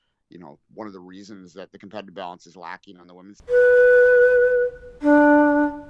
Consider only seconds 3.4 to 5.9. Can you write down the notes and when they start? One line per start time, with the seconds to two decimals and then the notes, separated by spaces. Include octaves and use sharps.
3.49 B4
5.02 D4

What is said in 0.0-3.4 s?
you know, one of the reasons that the competitive balance is lacking on the women's